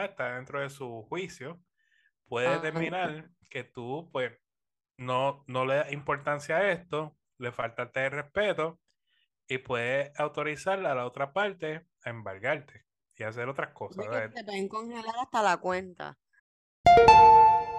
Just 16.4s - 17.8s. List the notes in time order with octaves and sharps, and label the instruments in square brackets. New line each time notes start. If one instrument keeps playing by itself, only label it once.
[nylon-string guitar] F5
A#4
A5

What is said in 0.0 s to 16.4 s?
Está dentro de su juicio, puede Ah, determinar que tú, pues, no, no le das importancia a esto, le faltaste de respeto y puede autorizar a la otra parte a embargarte y hacer otras cosas. te pueden congelar hasta la cuenta.